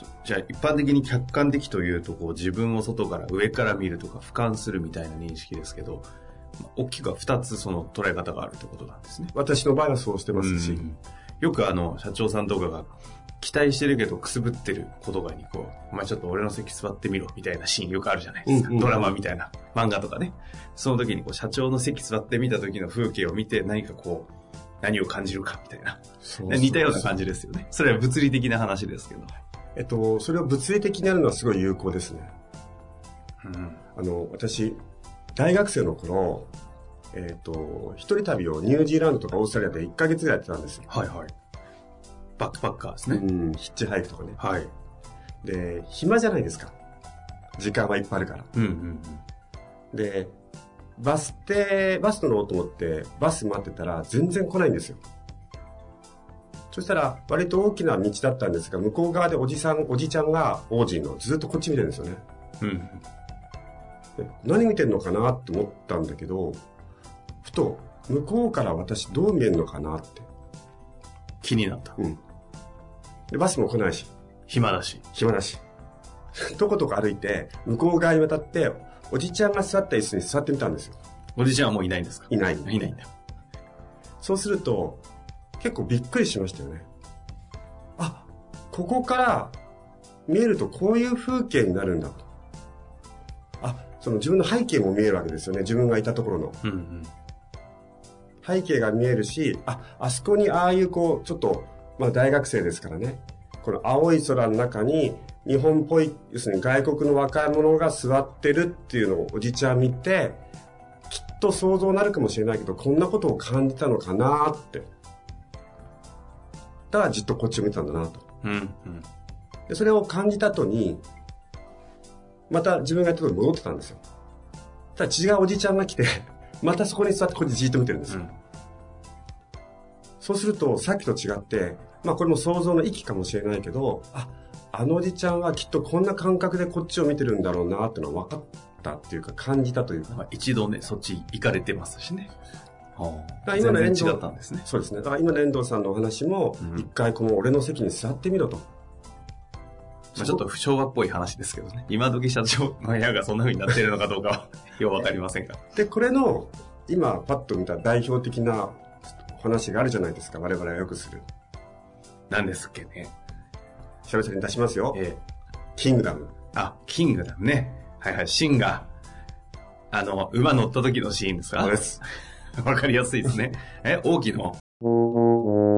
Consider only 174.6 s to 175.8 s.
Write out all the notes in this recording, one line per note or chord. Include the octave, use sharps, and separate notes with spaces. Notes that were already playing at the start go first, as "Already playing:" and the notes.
A#2
A#2
G#2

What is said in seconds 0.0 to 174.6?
じゃあ一般的に客観的というと、こう自分を外から上から見るとか俯瞰するみたいな認識ですけど、まあ大きくは二つその捉え方があるってことなんですね。私の場合はそうしてますし、うんよくあの、社長さんとかが期待してるけどくすぶってる言葉にこう、お前ちょっと俺の席座ってみろみたいなシーンよくあるじゃないですか。うんうんドラマみたいな漫画とかね。その時にこう社長の席座ってみた時の風景を見て何かこう、何を感じるかみたいな。そう似たような感じですよね。それは物理的な話ですけど。えっと、それを物理的にやるのはすごい有効ですね。うん。あの、私、大学生の頃、えっと、一人旅をニュージーランドとかオーストラリアで1ヶ月ぐらいやってたんですよ。はいはい。バックパッカーですね。うん、ヒッチハイクとかね。はい。で、暇じゃないですか。時間はいっぱいあるから。うんうんで、バス停、バス乗ろうと思って、バス待ってたら全然来ないんですよ。そしたら、割と大きな道だったんですが、向こう側でおじさん、おじちゃんが、王子のずっとこっち見てるんですよね。うん。何見てんのかなって思ったんだけど、ふと、向こうから私どう見えるのかなって。気になった。うん。で、バスも来ないし、暇だし。暇だし。とことこ歩いて、向こう側に渡って、おじちゃんが座った椅子に座ってみたんですよ。おじちゃんはもういないんですか？いない。いないんだ。そうすると、結構びっくりしましたよね。あ、ここから見えるとこういう風景になるんだと。あ、その自分の背景も見えるわけですよね。自分がいたところの。うんうん。背景が見えるし、あ、あそこにああいうこう、ちょっと、まあ大学生ですからね。この青い空の中に日本っぽい、要するに外国の若者が座ってるっていうのをおじちゃん見て、きっと想像になるかもしれないけど、こんなことを感じたのかなって。だからじっとこっちを見てたんだなと。うんうん。で、それを感じた後に、また自分がやったとこに戻ってたんですよ。ただ違うおじちゃんが来て、またそこに座ってこっちじーっと見てるんですよ。うんそうすると、さっきと違って、まあこれも想像の域かもしれないけど、あ、あのおじちゃんはきっとこんな感覚でこっちを見てるんだろうなっていうのは分かったっていうか感じたというか。まあ、一度ね、そっち行かれてますしね。ら今の遠藤ったんですね。そうですね。だから今の遠藤さんのお話もうん、一回この俺の席に座ってみろと。まあ、ちょっと昭和っぽい話ですけどね。今時社長の部屋がそんな風になってるのかどうかは、 ようわかりませんが。で、これの、今パッと見た代表的なお話があるじゃないですか。我々はよくする。何ですっけね。久々に出しますよ。ええキングダム。あ、キングダムね。はいはい、シンが、あの、馬乗った時のシーンですか？そうです。わかりやすいですね。え、大きの？